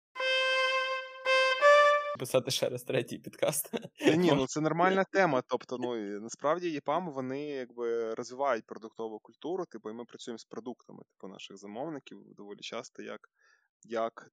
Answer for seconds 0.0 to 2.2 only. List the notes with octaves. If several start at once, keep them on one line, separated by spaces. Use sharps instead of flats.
C5
C5
D5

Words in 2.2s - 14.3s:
писати ще раз третій підкаст. Та ні, ну це нормальна тема. Тобто, ну і насправді ЄПАМ вони якби розвивають продуктову культуру, типу, і ми працюємо з продуктами, типу, наших замовників доволі часто як як